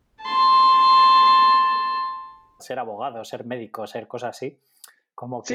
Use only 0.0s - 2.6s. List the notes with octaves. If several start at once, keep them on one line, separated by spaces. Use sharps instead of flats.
A5 C6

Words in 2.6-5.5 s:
Ser abogado, ser médico, ser cosas así. Como que...